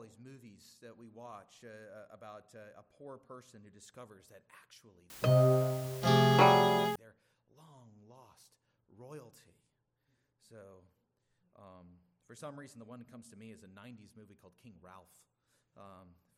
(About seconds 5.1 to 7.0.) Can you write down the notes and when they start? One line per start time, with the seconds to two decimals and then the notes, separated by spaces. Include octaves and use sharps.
5.24 C3 D#5
6.03 C3 F3 A3 G4 G#4
6.39 F#3 G3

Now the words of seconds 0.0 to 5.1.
these movies that we watch uh, uh about uh, a poor person who discovers that actually